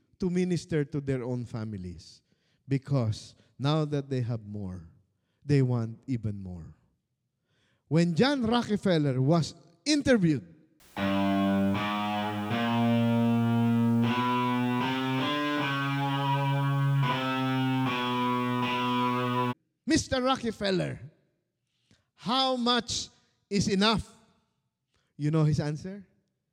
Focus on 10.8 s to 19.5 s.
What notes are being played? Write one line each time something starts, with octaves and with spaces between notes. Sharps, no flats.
G2
G#2
A#2
B2
C3
D3
C#3
B2
C3
B2
B2